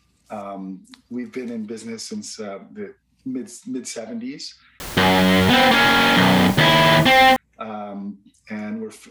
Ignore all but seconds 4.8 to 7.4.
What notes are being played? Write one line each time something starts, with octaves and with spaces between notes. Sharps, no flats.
F#2
B3 C4
A#3 C#4
B1 F#2
D#2 E4
C4